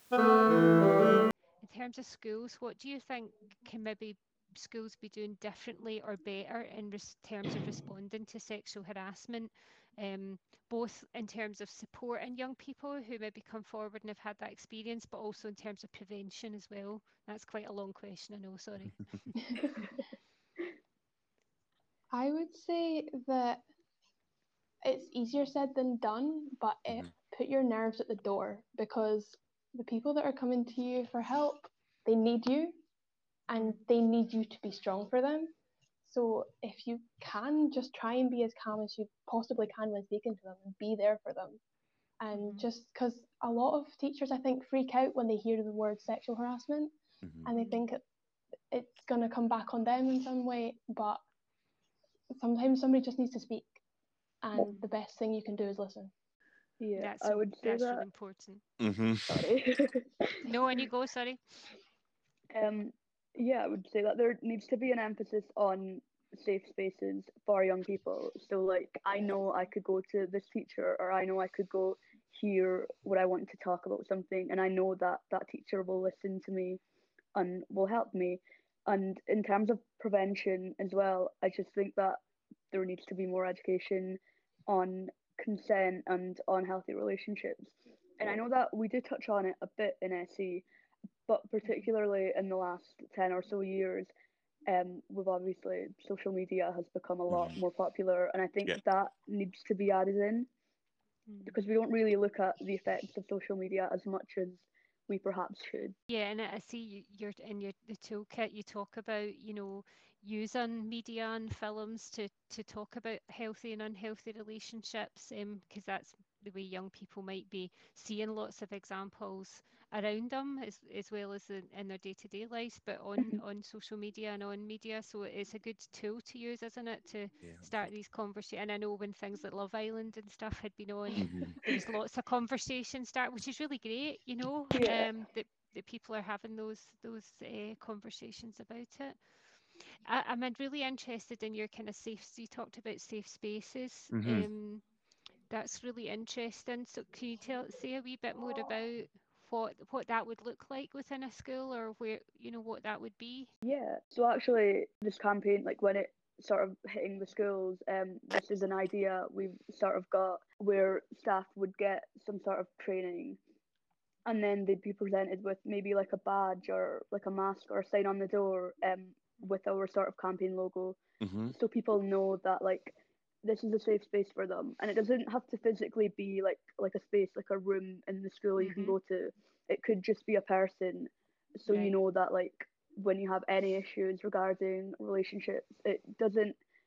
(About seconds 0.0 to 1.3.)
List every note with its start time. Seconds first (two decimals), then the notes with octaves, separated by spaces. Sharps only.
0.12 B3
0.18 A3
0.49 E3
0.80 G3
1.00 A3